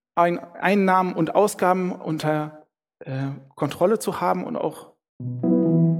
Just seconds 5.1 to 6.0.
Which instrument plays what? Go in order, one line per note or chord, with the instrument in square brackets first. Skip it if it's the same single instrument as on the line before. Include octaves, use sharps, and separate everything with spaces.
[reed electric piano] B2
F#3 B3 E4
E3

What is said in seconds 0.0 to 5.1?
Einnahmen und Ausgaben unter äh, Kontrolle zu haben und auch